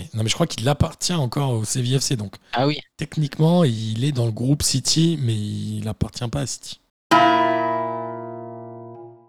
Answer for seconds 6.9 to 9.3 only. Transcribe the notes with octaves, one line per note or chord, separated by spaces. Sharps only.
A#2 E4